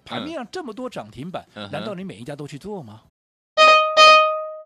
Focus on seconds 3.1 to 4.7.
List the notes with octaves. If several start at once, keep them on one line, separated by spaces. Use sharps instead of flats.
D#5
D#5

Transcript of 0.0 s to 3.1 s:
盘面上这么多涨停板，嗯、难道你每一家都去做吗？